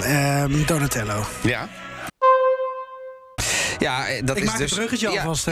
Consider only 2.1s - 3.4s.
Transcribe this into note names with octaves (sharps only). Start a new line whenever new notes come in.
C5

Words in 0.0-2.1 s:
Ehm Donatello. Ja.